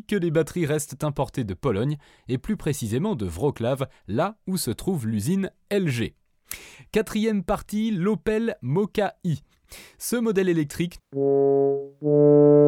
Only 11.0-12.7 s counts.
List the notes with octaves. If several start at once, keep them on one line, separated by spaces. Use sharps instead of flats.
C#3
D3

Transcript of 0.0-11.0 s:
que les batteries restent importées de Pologne et plus précisément de Wrocław, là où se trouve l'usine LG. Quatrième partie, l'Opel Mocha i. Ce modèle électrique